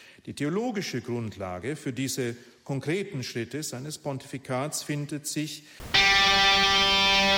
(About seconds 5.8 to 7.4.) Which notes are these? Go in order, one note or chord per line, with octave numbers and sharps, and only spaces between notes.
G3